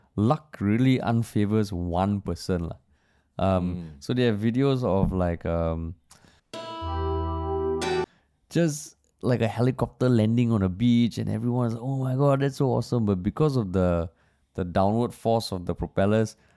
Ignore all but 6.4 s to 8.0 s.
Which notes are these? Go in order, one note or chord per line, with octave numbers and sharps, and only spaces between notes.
E4
E2 G4
F#4 A4 G5